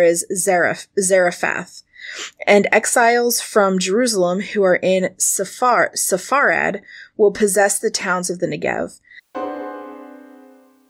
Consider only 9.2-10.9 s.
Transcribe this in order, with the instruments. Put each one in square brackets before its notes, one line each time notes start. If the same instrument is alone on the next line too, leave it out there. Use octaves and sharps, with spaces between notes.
[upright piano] C4 D4 G#4 B4 C5 F#5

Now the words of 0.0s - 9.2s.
as Zareph- Zarephath. And exiles from Jerusalem who are in Sephar- Sepharad will possess the towns of the Negev.